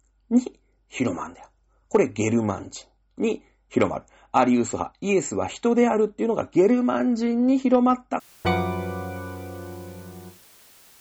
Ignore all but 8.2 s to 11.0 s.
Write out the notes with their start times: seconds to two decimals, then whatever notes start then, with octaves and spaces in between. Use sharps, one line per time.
8.45 F#2 F3 B4 F#5 D6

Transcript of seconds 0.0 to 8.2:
に広まるんだよ。これゲルマン人に広まる。アリウス派。イエスは人であるっていうのがゲルマン人に広まった。